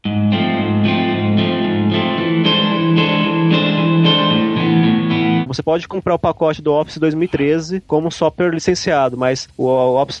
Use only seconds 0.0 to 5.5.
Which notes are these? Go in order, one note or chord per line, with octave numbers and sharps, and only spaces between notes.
G#2
F3 A3 C4
G#2
F3 A3 C4
G#2
F3 A3 C4
G#2
F3 A3 C4
E3
G#3 D4 A4 C5
E3
G#3 D4 A4 C5
E3
G#3 D4 A4 C5
E3
G#3 D4 A4 C5
A2
E3 B3
A2
E3 B3